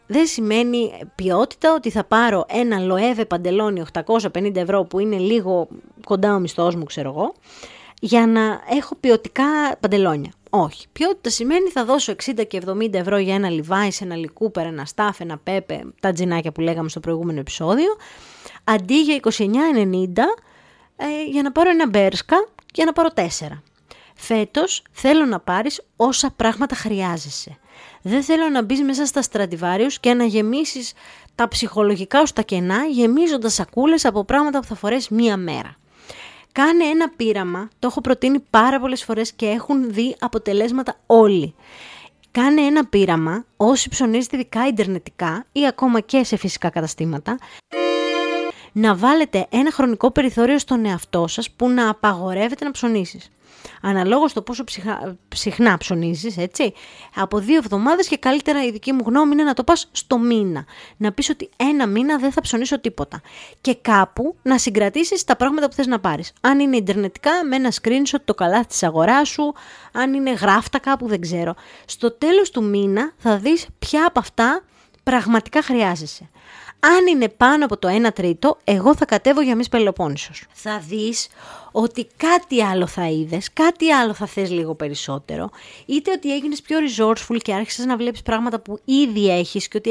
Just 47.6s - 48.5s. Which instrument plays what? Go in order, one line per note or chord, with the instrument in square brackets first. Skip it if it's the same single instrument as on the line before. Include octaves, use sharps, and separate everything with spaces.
[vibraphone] D#4 A#4 C#5 [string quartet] F4